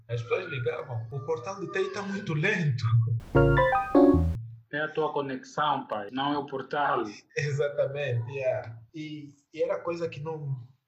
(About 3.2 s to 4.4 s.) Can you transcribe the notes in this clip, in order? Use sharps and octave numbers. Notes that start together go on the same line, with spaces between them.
A1 C#3 F4 A#4 C#5 F6
C5 B5 A6
G5 D#6
C#4 D4 F4 F#4 C#5
E2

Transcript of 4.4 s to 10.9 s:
É a tua conexão, pai, não é o portal. Exatamente, yeah. e, e era coisa que não